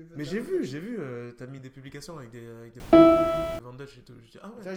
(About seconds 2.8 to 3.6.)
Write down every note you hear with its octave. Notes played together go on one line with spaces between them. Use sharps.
E4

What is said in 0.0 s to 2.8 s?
veut Mais j'ai vu, j'ai vu, euh, t'as mis des publications avec des, avec des